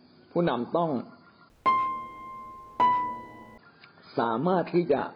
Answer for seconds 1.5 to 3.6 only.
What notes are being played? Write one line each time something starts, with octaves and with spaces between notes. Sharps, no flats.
C6
B5